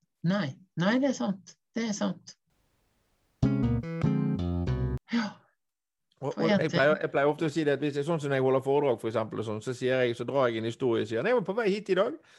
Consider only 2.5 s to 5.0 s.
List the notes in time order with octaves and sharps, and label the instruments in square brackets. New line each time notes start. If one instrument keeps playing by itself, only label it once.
[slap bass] C3 G#3 C#4
C#2 A#2 A#3 B3
E3
D3 F3 G#3 C4
F2
C2 B2